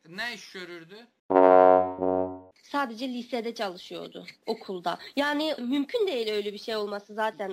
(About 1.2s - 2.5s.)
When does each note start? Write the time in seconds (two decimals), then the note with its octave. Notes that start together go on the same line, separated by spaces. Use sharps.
1.31 F#2
1.99 F#2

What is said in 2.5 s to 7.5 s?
Sadece lisede çalışıyordu okulda. Yani mümkün değil öyle bir şey olması zaten.